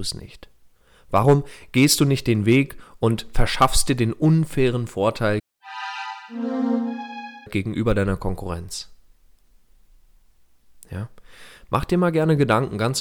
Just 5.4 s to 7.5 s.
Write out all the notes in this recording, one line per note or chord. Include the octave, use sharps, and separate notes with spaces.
G5 A5 B5 D#6 F6 G6
A#3 C4
G#5